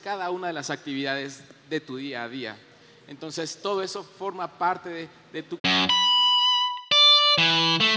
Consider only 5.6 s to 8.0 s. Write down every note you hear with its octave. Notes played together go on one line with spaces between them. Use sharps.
F#2
B5
D5
E3
A3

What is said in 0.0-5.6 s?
cada una de las actividades de tu día a día. Entonces, todo eso forma parte de, de tu